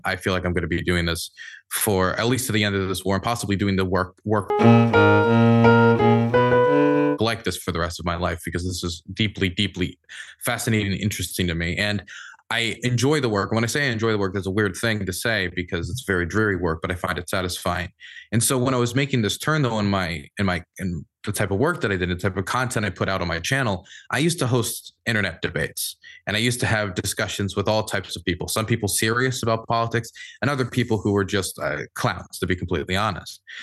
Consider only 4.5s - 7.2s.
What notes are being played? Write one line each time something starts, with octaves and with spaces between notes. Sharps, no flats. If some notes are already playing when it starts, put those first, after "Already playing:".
Already playing: G#4
A#2
G#2 A#4
A#2
A#4
A#2 G#4
B2 B4
B4
D3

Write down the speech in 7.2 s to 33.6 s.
like this for the rest of my life because this is deeply, deeply fascinating and interesting to me. And I enjoy the work. When I say I enjoy the work, that's a weird thing to say because it's very dreary work, but I find it satisfying. And so when I was making this turn though in my in my in the type of work that I did, the type of content I put out on my channel, I used to host internet debates and I used to have discussions with all types of people. Some people serious about politics, and other people who were just uh, clowns, to be completely honest.